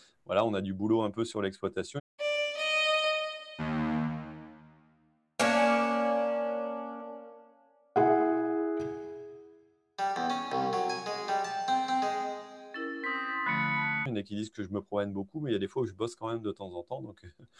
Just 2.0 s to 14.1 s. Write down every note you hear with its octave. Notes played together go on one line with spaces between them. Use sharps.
D5
D#5
D#2
A#3 C#4 D4
E4 G#4 F#5
G3
E2
C#4
C2
F#3
G#5
G#3
G3
A5
C4
C4
G#3
C#4 E4 A#4 A6
C4 D#6 B6
D3 F3 A3 B5 F#6 C#7
A5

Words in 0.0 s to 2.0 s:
voilà, on a du boulot un peu sur l'exploitation.